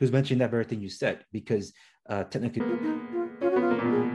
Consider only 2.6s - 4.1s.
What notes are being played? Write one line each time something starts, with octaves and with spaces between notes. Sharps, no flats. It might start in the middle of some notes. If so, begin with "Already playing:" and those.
Already playing: G#3 A#3 B3
F4
D#4
F4
C#4 F4
F#4
B3 F4
A#3
A#2
B2
G#4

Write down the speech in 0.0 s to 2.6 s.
was mentioning that very thing you said because uh, technically